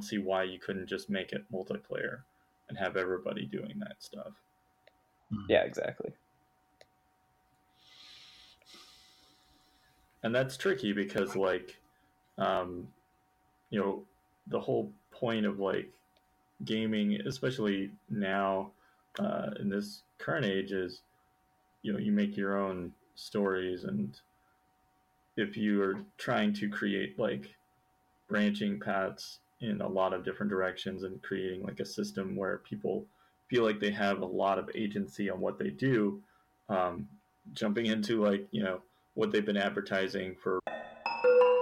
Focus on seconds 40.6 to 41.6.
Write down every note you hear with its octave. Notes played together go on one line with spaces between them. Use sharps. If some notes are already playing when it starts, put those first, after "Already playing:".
E5
A#5
B4
B5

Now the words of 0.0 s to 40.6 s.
see why you couldn't just make it multiplayer and have everybody doing that stuff. Yeah, exactly. and that's tricky because like um you know the whole point of like gaming especially now uh in this current age is you know you make your own stories and if you are trying to create like branching paths in a lot of different directions and creating like a system where people feel like they have a lot of agency on what they do um, jumping into like you know what they've been advertising for